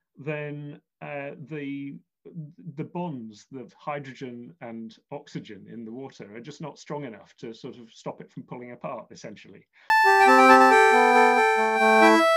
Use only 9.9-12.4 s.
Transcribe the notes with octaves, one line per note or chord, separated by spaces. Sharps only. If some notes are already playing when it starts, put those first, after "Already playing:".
Already playing: A5
G4
G5
C4 A5
G5
G4 A5
A5
A4 G5
B3
A4
A4
A3
A3
E4 E5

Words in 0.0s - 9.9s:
then uh, the, the bonds of hydrogen and oxygen in the water are just not strong enough to sort of stop it from pulling apart, essentially.